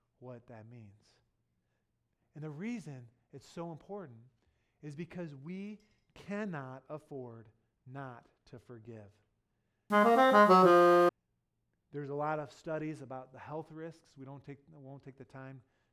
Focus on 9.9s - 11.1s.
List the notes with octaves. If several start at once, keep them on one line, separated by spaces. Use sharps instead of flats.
G#3
A#3
C4
G#3
F#3
F3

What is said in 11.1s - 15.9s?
There's a lot of studies about the health risks. We don't take, won't take the time